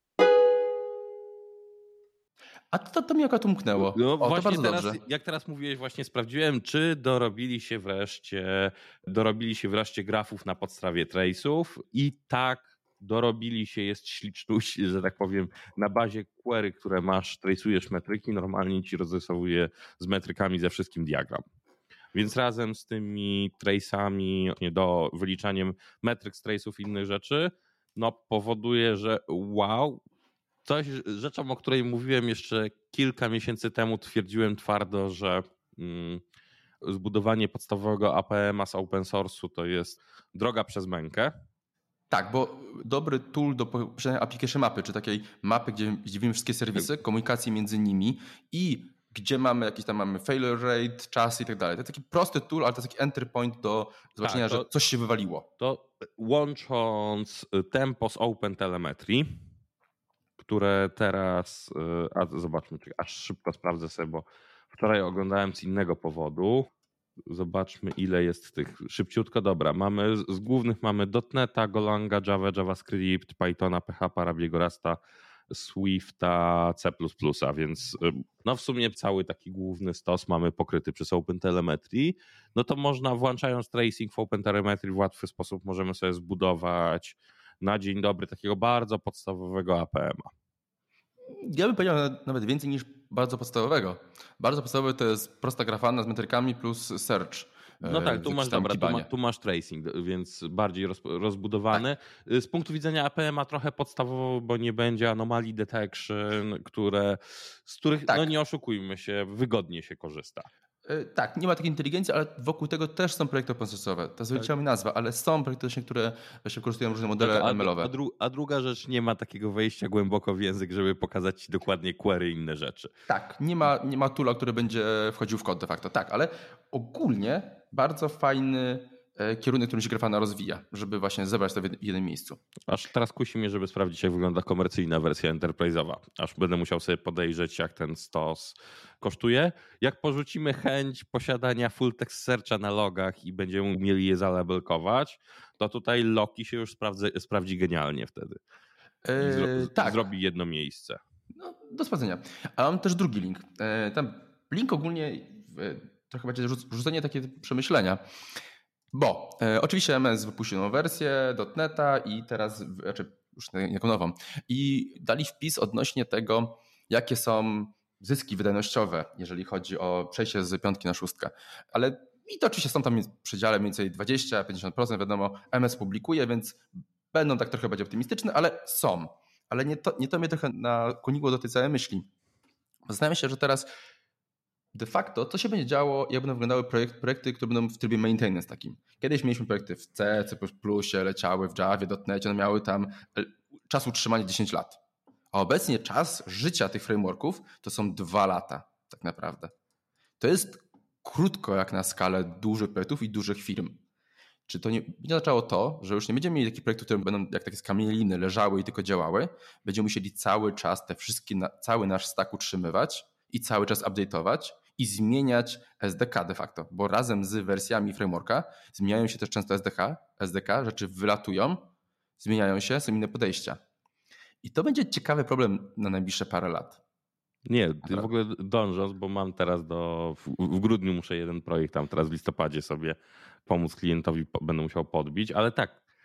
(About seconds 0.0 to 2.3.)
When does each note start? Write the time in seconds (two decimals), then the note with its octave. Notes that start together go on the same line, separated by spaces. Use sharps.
0.19 G#4 B4